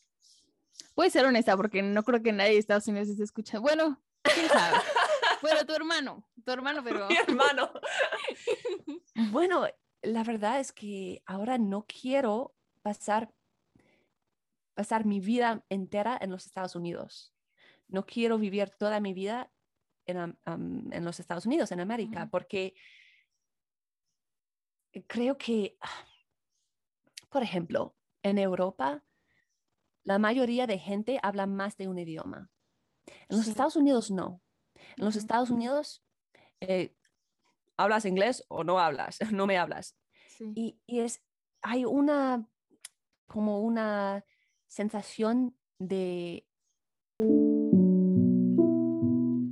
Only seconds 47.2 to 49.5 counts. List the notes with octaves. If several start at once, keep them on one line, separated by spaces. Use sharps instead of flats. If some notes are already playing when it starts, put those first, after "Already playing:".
Already playing: A3
D4
F#3
B2
E4
B2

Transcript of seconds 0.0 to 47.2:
Puedes ser honesta, porque no creo que nadie de Estados Unidos esté escuchando. Bueno, quién sabe. bueno, tu hermano, tu hermano, pero. Mi hermano. bueno, la verdad es que ahora no quiero pasar, pasar mi vida entera en los Estados Unidos. No quiero vivir toda mi vida en, en los Estados Unidos, en América, porque creo que, por ejemplo, en Europa, la mayoría de gente habla más de un idioma. En los Estados Unidos no. En los Estados Unidos, eh, hablas inglés o no hablas, no me hablas. Y, y, es, hay una, como una sensación de,